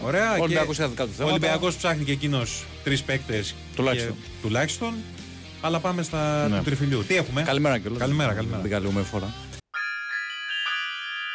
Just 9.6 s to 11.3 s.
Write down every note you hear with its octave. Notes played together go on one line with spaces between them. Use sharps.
D#6 F6 G#6 A6 D7 D#7
G#6 A6 B6
F#7
G6 F7 G7
D6 D#6 F#6 G#6 D7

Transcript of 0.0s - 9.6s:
Ωραία. Ο Ολυμπιακός έχει δικά του Ο θέματα. Ολυμπιακός ψάχνει και εκείνος τρεις παίκτες. Τουλάχιστον. Τουλάχιστον. Αλλά πάμε στα Ναι. του τριφυλιού. Τι έχουμε; Καλημέρα κιόλας. Καλημέρα, καλημέρα. Δεν καλούμε φορά.